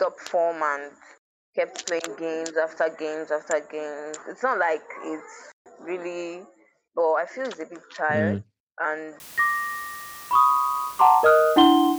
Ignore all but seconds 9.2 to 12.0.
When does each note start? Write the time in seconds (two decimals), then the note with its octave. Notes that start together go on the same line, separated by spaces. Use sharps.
9.38 D6 A#6
10.31 B5 C#6 D#6
10.99 F#5 A5 A#5 C6 D6
11.23 A#4 D#5 D#6 F6 F#6
11.56 D4 E4 F#5 C6 G7